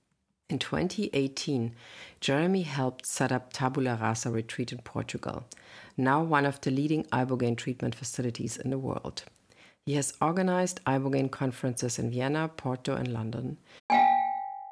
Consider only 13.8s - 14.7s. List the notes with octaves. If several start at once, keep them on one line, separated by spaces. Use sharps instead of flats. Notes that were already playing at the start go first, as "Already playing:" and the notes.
F5 G5 G#5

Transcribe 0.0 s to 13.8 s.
In 2018, Jeremy helped set up Tabula Rasa Retreat in Portugal, now one of the leading ibogaine treatment facilities in the world. He has organized Ibogaine conferences in Vienna, Porto, and London.